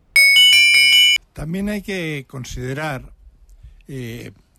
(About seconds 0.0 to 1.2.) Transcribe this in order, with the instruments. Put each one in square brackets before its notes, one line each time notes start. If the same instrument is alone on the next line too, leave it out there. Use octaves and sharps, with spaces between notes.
[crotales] C#7
F#7
D7
C#7
F#7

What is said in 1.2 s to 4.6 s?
También hay que considerar eh,